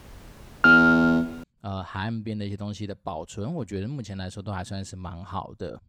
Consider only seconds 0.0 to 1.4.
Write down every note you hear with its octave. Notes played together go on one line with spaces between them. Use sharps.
E2 F6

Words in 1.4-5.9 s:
呃海岸边的一些东西的保存，我觉得目前来说都还算是蛮好的。